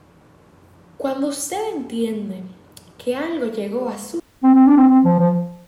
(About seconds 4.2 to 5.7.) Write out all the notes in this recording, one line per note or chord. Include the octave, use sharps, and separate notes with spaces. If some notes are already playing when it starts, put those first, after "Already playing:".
C4
C4
D4
C4
C4
F3
F3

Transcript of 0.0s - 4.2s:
cuando usted entiende que algo llegó a su